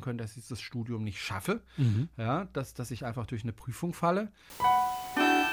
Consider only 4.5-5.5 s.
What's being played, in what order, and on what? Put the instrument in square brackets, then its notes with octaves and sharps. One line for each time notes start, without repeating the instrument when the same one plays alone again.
[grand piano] F#5 B5
[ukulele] D4 E4 [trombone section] F#4 G#4 [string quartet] G5 A5 G6